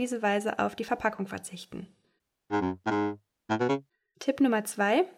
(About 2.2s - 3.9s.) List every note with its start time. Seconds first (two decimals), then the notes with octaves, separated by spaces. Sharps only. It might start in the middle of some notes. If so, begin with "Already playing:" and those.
2.52 G#2
2.61 F#2
2.86 A2
2.90 G#2
3.50 A2
3.60 B2
3.69 C#3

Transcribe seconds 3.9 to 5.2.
Tipp Nummer zwei.